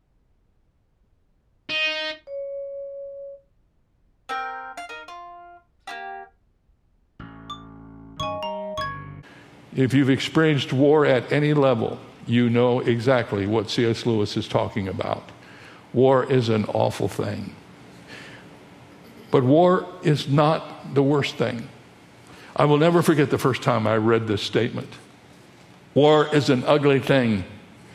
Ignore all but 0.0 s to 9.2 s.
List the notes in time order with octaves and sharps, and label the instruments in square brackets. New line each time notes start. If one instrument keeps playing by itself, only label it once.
[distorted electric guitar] D#4
[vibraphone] C#5
[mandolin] C4 A#4 G5
F5
D#4 A#4
F4
A#3 E4 G4
[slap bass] A1
[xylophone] D6
[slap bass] F#2 D#3 C#4 [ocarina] D#5 [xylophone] G#5 C#6
[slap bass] G3 [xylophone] A#5
[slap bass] G1 G2 C#3 [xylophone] C#6 G#6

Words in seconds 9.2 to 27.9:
If you've experienced war at any level, you know exactly what C.S. Lewis is talking about. War is an awful thing. But war is not the worst thing. I will never forget the first time I read this statement. War is an ugly thing,